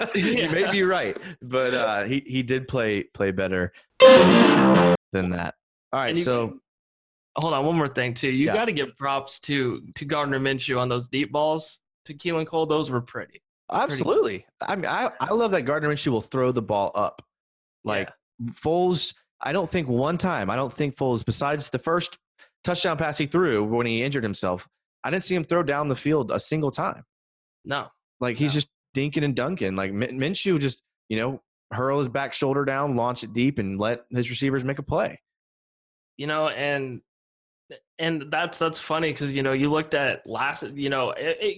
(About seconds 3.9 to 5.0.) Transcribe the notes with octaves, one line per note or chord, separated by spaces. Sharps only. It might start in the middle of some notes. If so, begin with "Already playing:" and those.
B3 C5
F2 F#3
F3 A#3
D3 F3
C2
F2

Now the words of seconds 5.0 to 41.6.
than that. All right, so can- hold on, one more thing too. You Yeah. got to give props to to Gardner Minshew on those deep balls to Keelan Cole. Those were pretty. Absolutely. I mean, I, I love that Gardner Minshew will throw the ball up. Like Foles, I don't think one time, I don't think Foles, besides the first touchdown pass he threw when he injured himself, I didn't see him throw down the field a single time. No, Like he's No. just dinking and dunking. Like Minshew just, you know, hurl his back shoulder down, launch it deep, and let his receivers make a play. you know, and and that's that's funny because you know you looked at last, you know, it, it,